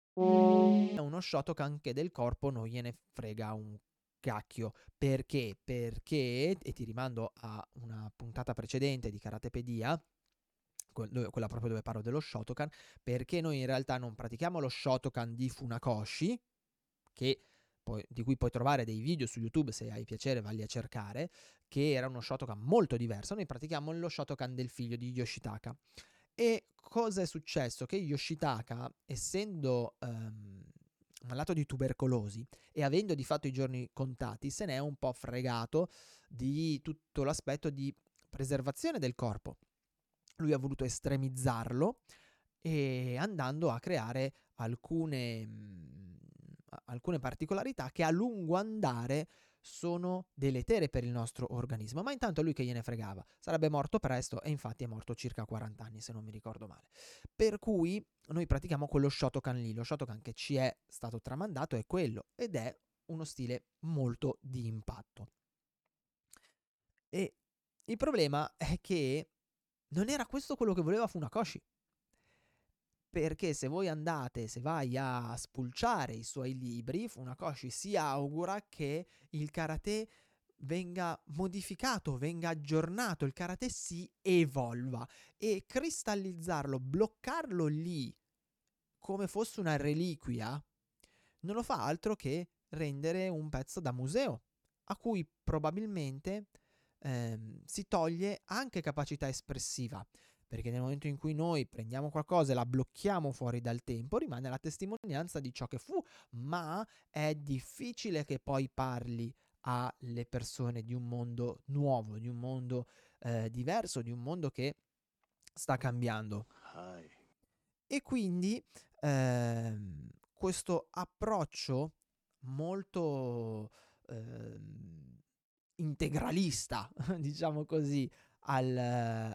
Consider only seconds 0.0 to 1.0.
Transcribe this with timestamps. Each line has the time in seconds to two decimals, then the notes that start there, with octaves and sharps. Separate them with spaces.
0.18 F#3 G#3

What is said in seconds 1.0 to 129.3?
uno Shotokan che del corpo non gliene frega un cacchio. Perché? Perché, e ti rimando a una puntata precedente di Karatepedia, quella proprio dove parlo dello Shotokan, perché noi in realtà non pratichiamo lo Shotokan di Funakoshi, che di cui puoi trovare dei video su YouTube se hai piacere, valli a cercare, che era uno Shotokan molto diverso. Noi pratichiamo lo Shotokan del figlio di Yoshitaka. E cosa è successo? Che Yoshitaka, essendo um, malato di tubercolosi e avendo di fatto i giorni contati, se n'è un po' fregato di tutto l'aspetto di preservazione del corpo. Lui ha voluto estremizzarlo e andando a creare alcune, mh, alcune particolarità che a lungo andare sono deletere per il nostro organismo, ma intanto lui che gliene fregava, sarebbe morto presto e infatti è morto circa 40 anni se non mi ricordo male. Per cui noi pratichiamo quello Shotokan lì, lo Shotokan che ci è stato tramandato è quello ed è uno stile molto di impatto. E il problema è che non era questo quello che voleva Funakoshi perché se voi andate, se vai a spulciare i suoi libri, Funakoshi si augura che il karate venga modificato, venga aggiornato, il karate si evolva. E cristallizzarlo, bloccarlo lì come fosse una reliquia, non lo fa altro che rendere un pezzo da museo, a cui probabilmente ehm, si toglie anche capacità espressiva perché nel momento in cui noi prendiamo qualcosa e la blocchiamo fuori dal tempo, rimane la testimonianza di ciò che fu, ma è difficile che poi parli alle persone di un mondo nuovo, di un mondo eh, diverso, di un mondo che sta cambiando. E quindi eh, questo approccio molto eh, integralista, diciamo così, al,